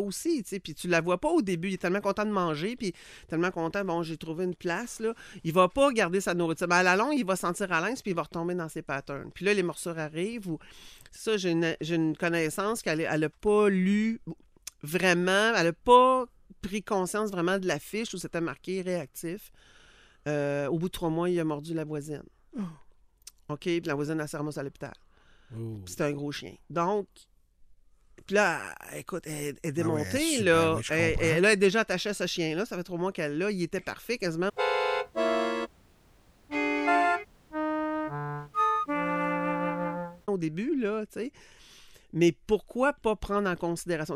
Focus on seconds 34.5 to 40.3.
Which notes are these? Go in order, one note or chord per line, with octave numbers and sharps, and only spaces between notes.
G#4 A4 B4 C5 F5 F#5
A#3 E4 F4 C#5 E5
D4 F#4 G#4
F4 F5 A5
D#4
D3
A4 D#6
F3 D4